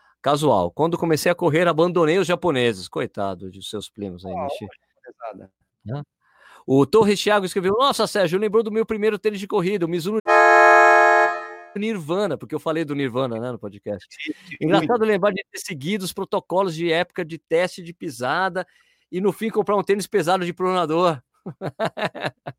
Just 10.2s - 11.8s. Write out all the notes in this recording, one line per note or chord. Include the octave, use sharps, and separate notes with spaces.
F4 A4 D#5 G#5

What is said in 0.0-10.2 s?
casual. Quando comecei a correr, abandonei os japoneses. Coitado de seus primos aí, Ah, Nishi. pesada. O Torres Thiago escreveu: Nossa, Sérgio, lembrou do meu primeiro tênis de corrida, o Mizuno